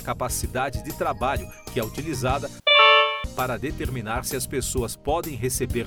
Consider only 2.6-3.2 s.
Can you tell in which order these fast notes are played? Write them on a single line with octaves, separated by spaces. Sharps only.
D5 C#5 A4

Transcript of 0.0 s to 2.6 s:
capacidade de trabalho, que é utilizada